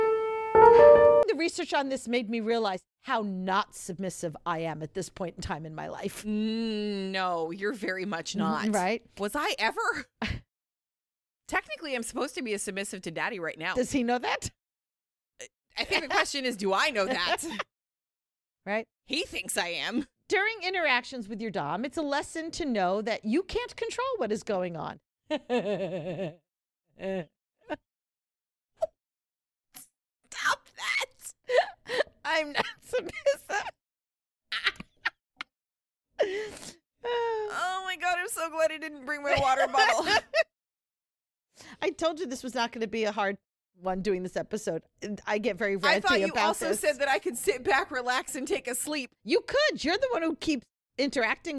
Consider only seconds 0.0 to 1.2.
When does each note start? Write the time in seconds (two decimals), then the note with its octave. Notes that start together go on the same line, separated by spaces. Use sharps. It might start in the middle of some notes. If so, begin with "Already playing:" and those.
Already playing: A4
0.55 A4
0.62 A#4
0.79 D5
0.95 D5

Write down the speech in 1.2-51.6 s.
the research on this made me realize how not submissive I am at this point in time in my life. Mm, No, you're very much not. Right? Was I ever? Technically, I'm supposed to be a submissive to daddy right now. Does he know that? I think the question is, do I know that? Right? he thinks I am. During interactions with your Dom, it's a lesson to know that you can't control what is going on. Stop that. I'm not submissive. Oh my god, I'm so glad I didn't bring my water bottle. I told you this was not going to be a hard one doing this episode. I get very ranty I thought you also this. said that I could sit back, relax, and take a sleep. you could. You're the one who keeps interacting